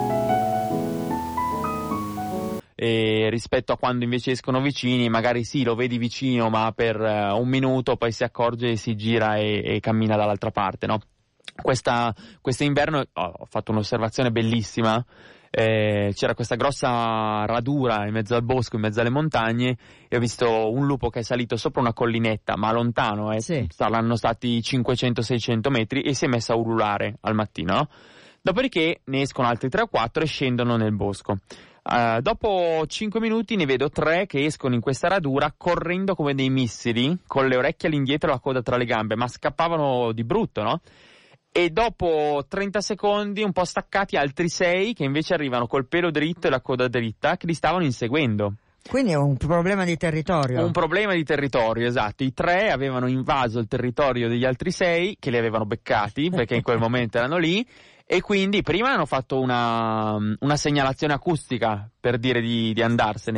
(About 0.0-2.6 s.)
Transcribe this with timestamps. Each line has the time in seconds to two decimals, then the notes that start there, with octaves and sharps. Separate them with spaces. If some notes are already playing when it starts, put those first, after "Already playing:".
Already playing: C#2 B2 G#3 F#5 G#5
0.10 E5
0.29 A2 F#5
0.42 E5
0.53 F#5
0.70 E3 G#3 B3
1.10 E2 A5
1.37 B5
1.51 D#3 A3 D#4
1.64 D#6
1.91 G#2 C#6
2.17 F#5
2.31 F#3 A3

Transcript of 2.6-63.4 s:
eh, rispetto a quando invece escono vicini, magari sì, lo vedi vicino, ma per uh, un minuto poi si accorge e si gira e, e cammina dall'altra parte, no? Questa, quest'inverno oh, ho fatto un'osservazione bellissima. Eh, c'era questa grossa radura in mezzo al bosco, in mezzo alle montagne, e ho visto un lupo che è salito sopra una collinetta, ma lontano, eh, sì. saranno stati 500-600 metri, e si è messo a ululare al mattino. No? Dopodiché ne escono altri 3 o 4 e scendono nel bosco. Uh, dopo 5 minuti ne vedo 3 che escono in questa radura correndo come dei missili, con le orecchie all'indietro e la coda tra le gambe, ma scappavano di brutto, no? E dopo 30 secondi, un po' staccati, altri 6 che invece arrivano col pelo dritto e la coda dritta, che li stavano inseguendo. Quindi è un problema di territorio. Un problema di territorio, esatto. I tre avevano invaso il territorio degli altri sei, che li avevano beccati, perché in quel momento erano lì, e quindi prima hanno fatto una, una segnalazione acustica per dire di, di andarsene.